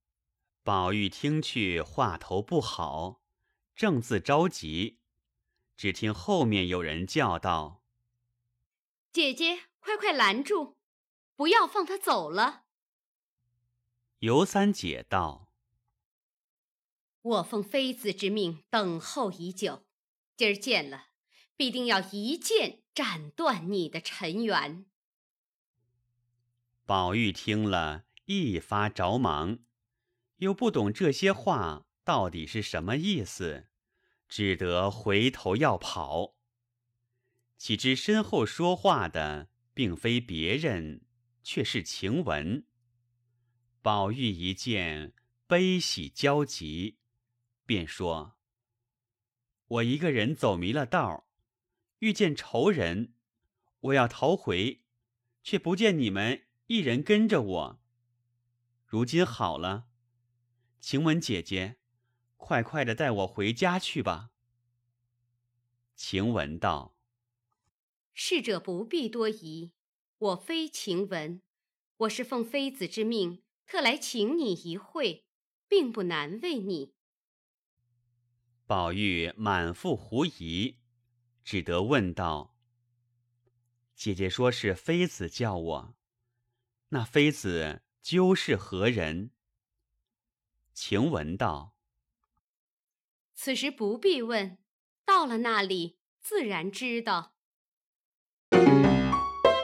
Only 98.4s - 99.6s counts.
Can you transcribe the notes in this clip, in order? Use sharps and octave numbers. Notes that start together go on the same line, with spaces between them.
F3 F4 F#4 A#4
C#3 G3 C#4
C2
C#6
C5 E5